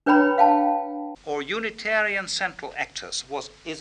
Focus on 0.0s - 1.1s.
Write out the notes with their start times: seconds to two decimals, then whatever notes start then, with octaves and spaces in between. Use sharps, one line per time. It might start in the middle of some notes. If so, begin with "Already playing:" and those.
0.06 D4 B4 C#5 G5 A#5 B5
0.38 F5 G5 A5